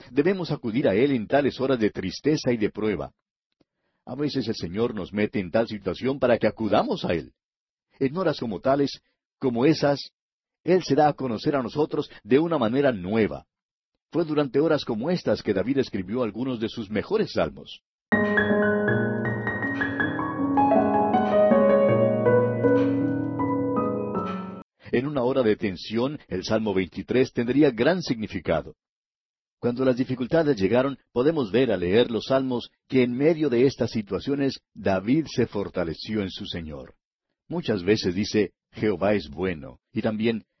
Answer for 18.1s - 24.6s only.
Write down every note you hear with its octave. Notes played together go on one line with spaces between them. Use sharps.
G#3 A#6
G#6
G#3
F#6
A#2 G#6
A#2 A#6
A#6
F#2 A#6
G#6
D#3 G#6
C#6
F#2
G#5
E5
G#3 F#5
G#5
G#3 F#5
D#5
G#3 C#5
C#5
A#2 C#5
A#2 B4
F#2 B4
D#3
F#2 B5
G#3 D#6
F#3 E6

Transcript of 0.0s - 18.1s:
Debemos acudir a Él en tales horas de tristeza y de prueba. A veces el Señor nos mete en tal situación para que acudamos a Él. En horas como tales, como esas, Él se da a conocer a nosotros de una manera nueva. Fue durante horas como estas que David escribió algunos de sus mejores salmos.